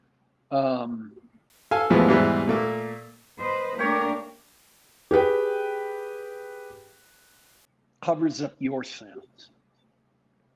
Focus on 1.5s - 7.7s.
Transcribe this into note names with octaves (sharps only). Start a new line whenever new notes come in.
A4 F5 G#5
D#2 A2 E3 F3 G#3 B3
E2 G#2 B2 E3 G3 B3
A#2 A3 A#3
B4 C5 D#5
A3 A#3 D4 G4 A#4 C#5
G4 G#4 B4 G5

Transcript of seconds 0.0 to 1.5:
um,